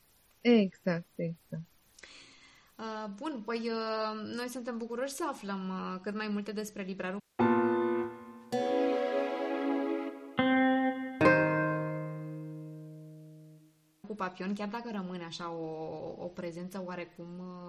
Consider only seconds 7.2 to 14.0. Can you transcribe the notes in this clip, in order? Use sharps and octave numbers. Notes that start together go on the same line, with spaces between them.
A#2 B3 F4 A5
B3 C#4 E4 G#4 C#5
C4
D#3 C5